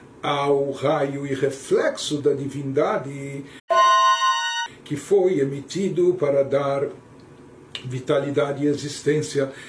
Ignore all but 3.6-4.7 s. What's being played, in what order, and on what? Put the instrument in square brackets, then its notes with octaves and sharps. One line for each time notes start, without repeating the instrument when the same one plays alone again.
[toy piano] E5 [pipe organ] A#5 F#6 [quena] C6